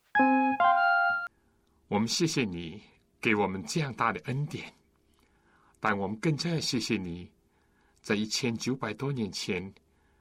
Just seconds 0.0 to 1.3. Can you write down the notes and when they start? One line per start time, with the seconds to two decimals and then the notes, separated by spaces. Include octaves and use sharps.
0.15 C4 G#5 G#6
0.60 F5 G5 C6
0.75 F6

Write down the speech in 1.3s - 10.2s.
我们谢谢你给我们这样大的恩典。但我们更加要谢谢你，在一千九百多年前，